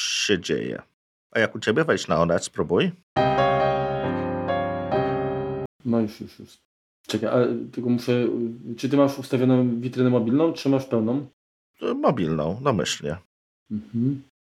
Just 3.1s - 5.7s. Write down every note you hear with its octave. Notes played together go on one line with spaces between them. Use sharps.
C#2 C3 G3 D#5 G5
C#5 F5
D#5 G5
G2 F3 C4
C#5 F5
C#2 C3 G3 C#4 D#5 G5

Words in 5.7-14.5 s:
No już, już, już. Czekaj, ale tylko muszę. Czy ty masz ustawioną witrynę mobilną, czy masz pełną? Mobilną, domyślnie. Mhm.